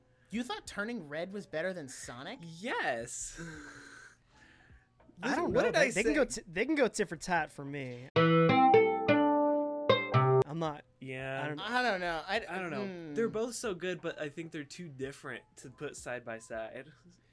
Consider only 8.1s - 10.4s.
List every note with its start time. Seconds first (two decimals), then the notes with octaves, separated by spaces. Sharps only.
8.16 E3
8.49 C4
8.74 A4
9.08 D4
9.90 C5
10.14 C3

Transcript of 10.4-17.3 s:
I'm not. Yeah. I don't- i don't know i, I don't know. hmm. They're both so good, but I think they're too different to put side by side.